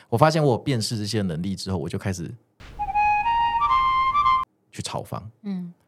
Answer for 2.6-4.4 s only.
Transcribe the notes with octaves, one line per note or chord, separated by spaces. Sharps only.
G#5
G5
G#5
A#5
D6
C6
D6
C6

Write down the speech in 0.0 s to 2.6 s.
我发现我有辨识这些能力之后，我就开始